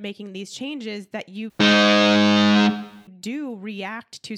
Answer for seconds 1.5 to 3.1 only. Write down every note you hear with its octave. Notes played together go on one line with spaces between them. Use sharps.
G#3 D#4